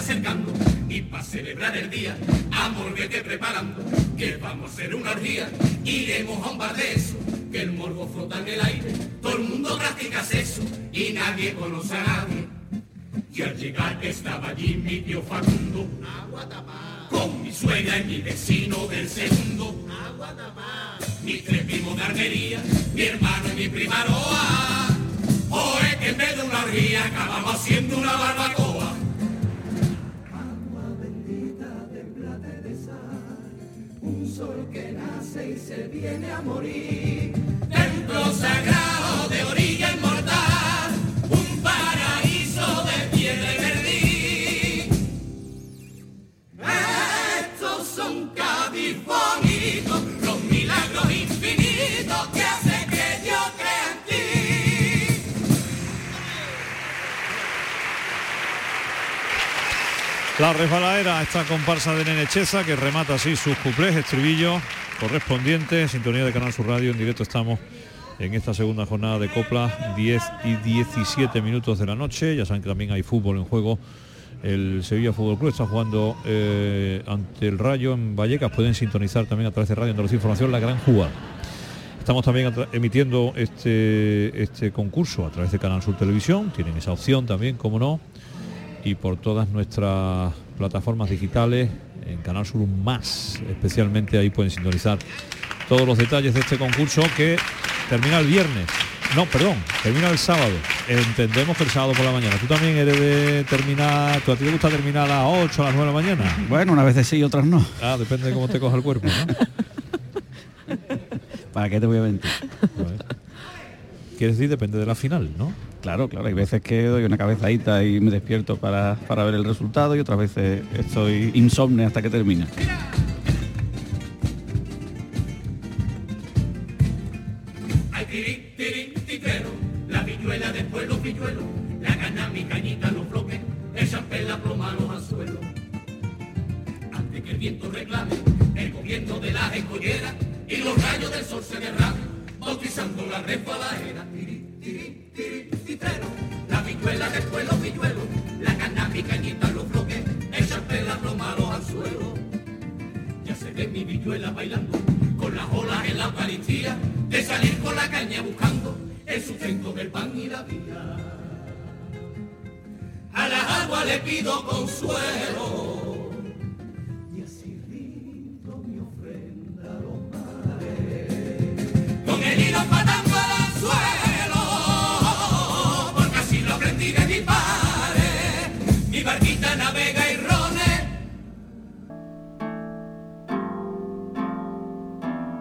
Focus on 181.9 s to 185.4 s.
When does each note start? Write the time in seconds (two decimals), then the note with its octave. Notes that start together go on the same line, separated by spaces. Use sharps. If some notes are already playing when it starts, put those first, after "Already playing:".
Already playing: E3 A3 D4
182.40 E3 A3 D4
183.28 G2 F3 A3 C4 F4
184.15 G2 F3 A3 C4 F4
185.02 F2 E3 B3 D4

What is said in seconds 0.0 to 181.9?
acercando y para celebrar el día, amor, vete preparando, que vamos a hacer una orgía. Iremos a un bar de eso, que el morbo flota en el aire, todo el mundo practica sexo y nadie conoce a nadie. Y al llegar estaba allí mi tío Facundo, con mi suegra y mi vecino del segundo, mis tres primos de armería, mi hermano y mi prima Roa. O es que en vez de una orgía acabamos haciendo una barbacoa. Sol que nace y se viene a morir. Templo sagrado de orilla inmortal. Un paraíso de piedra y verdín. Estos son Cádiz La resbaladera, esta comparsa de Nene Cheza que remata así sus cuplés, estribillos correspondientes, sintonía de Canal Sur Radio, en directo estamos en esta segunda jornada de Copla, 10 y 17 minutos de la noche, ya saben que también hay fútbol en juego, el Sevilla Fútbol Club está jugando eh, ante el Rayo en Vallecas, pueden sintonizar también a través de Radio Andalucía Información la gran jugada. Estamos también emitiendo este, este concurso a través de Canal Sur Televisión, tienen esa opción también, como no, y por todas nuestras plataformas digitales, en Canal Sur Más, especialmente ahí pueden sintonizar todos los detalles de este concurso que termina el viernes. No, perdón, termina el sábado. Entendemos que el sábado por la mañana. Tú también eres de terminar, ¿tú a ti te gusta terminar a las 8, a las 9 de la mañana? Bueno, unas veces sí y otras no. Ah, depende de cómo te coja el cuerpo, ¿no? ¿Para qué te voy a mentir? Quieres decir, depende de la final, ¿no? Claro, claro, hay veces que doy una cabezadita y me despierto para, para ver el resultado y otras veces estoy insomne hasta que termina. Ay, tirín, tirín, titero, la pilluela después los pilluelos, la gana mi cañita los bloques, el champén la ploma los anzuelos. Antes que el viento reclame, el gobierno de las escolleras y los rayos del sol se derramen, bautizando la resbaladera. Después los pilluelos, la gana mi cañita los bloques, champén la ploma los anzuelos. Ya se ve mi villuela bailando con las olas en la Eucaristía, de salir con la caña buscando el sustento del pan y la vida. A las aguas le pido consuelo